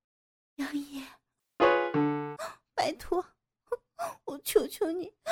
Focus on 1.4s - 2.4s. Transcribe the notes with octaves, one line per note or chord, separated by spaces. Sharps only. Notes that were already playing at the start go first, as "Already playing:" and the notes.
F4 G#4 B4 C#5
D3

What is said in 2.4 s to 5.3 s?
拜托，我求求你